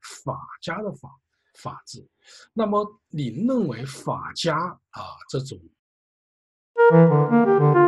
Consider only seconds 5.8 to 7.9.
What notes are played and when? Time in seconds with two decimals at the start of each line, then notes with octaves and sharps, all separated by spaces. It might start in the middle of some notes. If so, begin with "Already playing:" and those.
6.78 A#4
6.91 E3
7.10 D3
7.29 A#3
7.46 G4
7.59 D3
7.74 F4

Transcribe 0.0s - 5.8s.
法家的法法治。那么，你认为法家啊这种